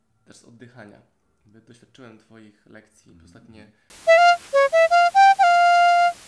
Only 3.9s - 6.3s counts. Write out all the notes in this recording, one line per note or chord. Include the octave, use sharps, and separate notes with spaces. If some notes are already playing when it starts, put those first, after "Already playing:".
E5
F5
C#5
E5
F5
G5
G5
F5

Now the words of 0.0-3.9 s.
też z oddychania. Doświadczyłem Twoich lekcji przez ostatnie